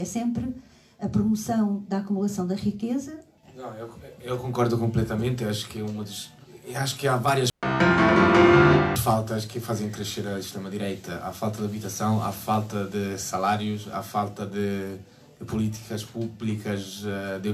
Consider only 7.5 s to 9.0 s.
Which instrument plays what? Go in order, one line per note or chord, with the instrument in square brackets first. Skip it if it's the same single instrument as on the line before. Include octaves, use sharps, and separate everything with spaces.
[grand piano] C2 C3
F2 F3
A2 A3
F3
G2 G3
F2 F3
D2 D3
G2 G3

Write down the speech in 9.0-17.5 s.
faltas que fazem crescer a extrema-direita. Há falta de habitação, há falta de salários, há falta de, de políticas públicas, eh, de,